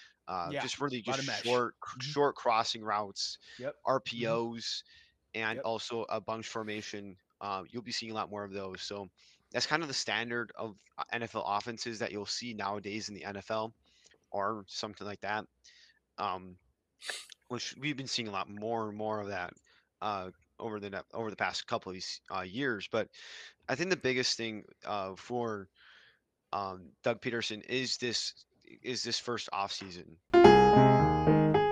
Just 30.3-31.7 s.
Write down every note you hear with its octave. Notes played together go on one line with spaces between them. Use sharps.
F4
C2 G#4
C3 G#3
D#2
D#3 G#3
G#4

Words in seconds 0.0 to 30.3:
Uh, yeah, just really just short, mm-hmm. short crossing routes, yep. RPOs. Mm-hmm and yep. also a bunch formation. Uh, you'll be seeing a lot more of those. So that's kind of the standard of uh, NFL offenses that you'll see nowadays in the NFL, or something like that. Um, which we've been seeing a lot more and more of that uh, over the over the past couple of uh, years. But I think the biggest thing uh, for um, Doug Pederson is this is this first offseason.